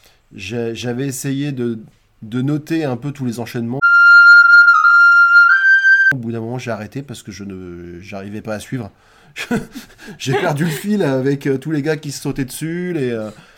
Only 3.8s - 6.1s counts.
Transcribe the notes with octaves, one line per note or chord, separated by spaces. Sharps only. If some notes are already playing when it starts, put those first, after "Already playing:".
F6
F6
D#6
F6
G6